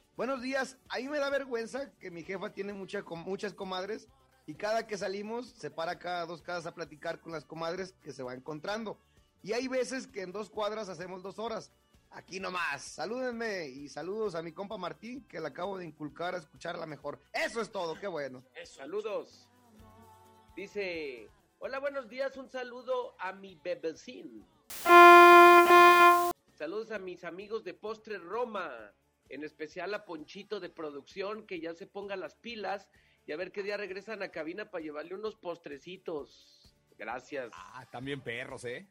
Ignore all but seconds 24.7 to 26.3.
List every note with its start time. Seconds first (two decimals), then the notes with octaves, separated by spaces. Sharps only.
24.88 F4
25.67 F4